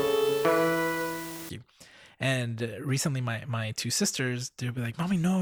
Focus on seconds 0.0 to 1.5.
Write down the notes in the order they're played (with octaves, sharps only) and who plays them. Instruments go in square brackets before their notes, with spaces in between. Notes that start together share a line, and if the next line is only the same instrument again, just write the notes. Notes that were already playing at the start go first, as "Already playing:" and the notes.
Already playing: [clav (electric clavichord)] C#3 [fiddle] A4
[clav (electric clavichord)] E3 [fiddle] B4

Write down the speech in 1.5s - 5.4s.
you and recently, my my two sisters they'll be like, "Mommy, no,